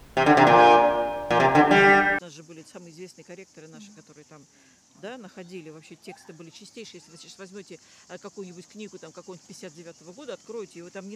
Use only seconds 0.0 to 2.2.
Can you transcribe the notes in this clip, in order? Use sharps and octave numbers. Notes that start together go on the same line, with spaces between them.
C3
D3
C3
A#2
A#2
C3
D3
G3